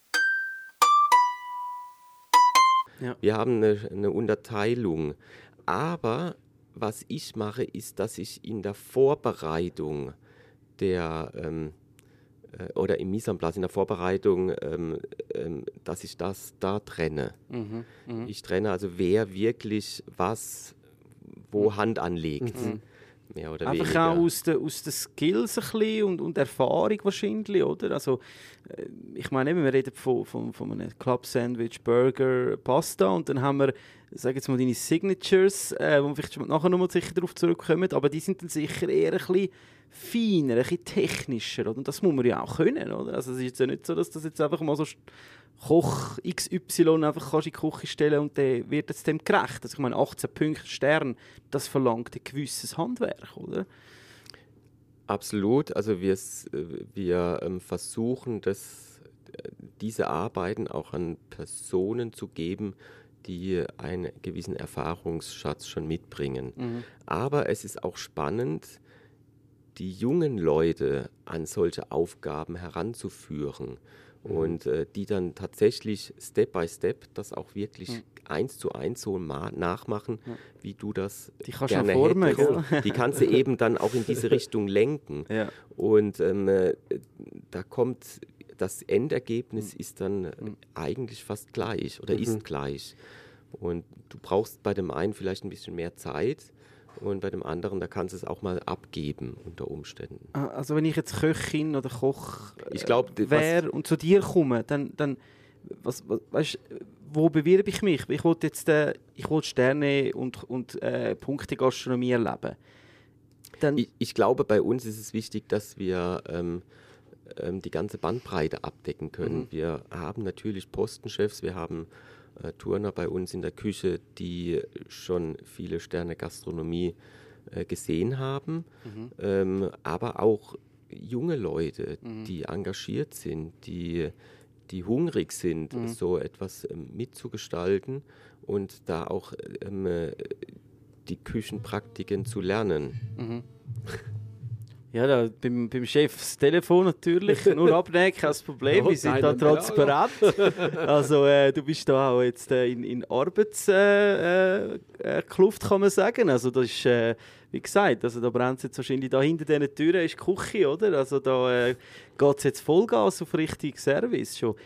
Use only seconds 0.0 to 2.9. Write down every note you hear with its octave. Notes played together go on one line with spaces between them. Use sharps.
G6
D6
B5
B5
C6